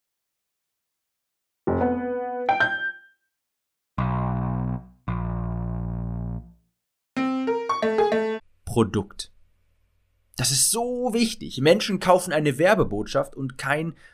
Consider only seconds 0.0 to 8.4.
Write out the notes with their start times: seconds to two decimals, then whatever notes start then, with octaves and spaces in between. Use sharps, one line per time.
1.67 F1
1.81 B3
2.49 G5
2.60 G6
3.98 B1
5.08 A#1
7.16 C4
7.47 A#4
7.69 C#6
7.82 A3
7.98 G#4
8.12 A3